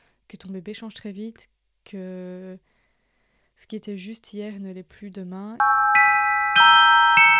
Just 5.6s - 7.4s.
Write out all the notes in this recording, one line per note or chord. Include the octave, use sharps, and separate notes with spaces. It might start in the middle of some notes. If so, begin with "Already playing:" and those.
Already playing: G#5 C#6 E6 G6
B6 D#7
A#5 E6 G6 D#7 G7
C#7 E7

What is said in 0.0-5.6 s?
que ton bébé change très vite, que ce qui était juste hier ne l'est plus demain.